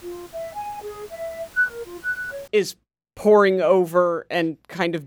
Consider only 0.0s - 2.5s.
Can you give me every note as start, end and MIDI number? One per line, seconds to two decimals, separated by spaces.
0.03 0.24 65
0.32 0.52 76
0.54 0.79 80
0.82 1.04 68
1.11 1.41 76
1.55 1.66 90
1.68 1.82 70
1.86 1.97 65
2.02 2.29 90
2.32 2.41 73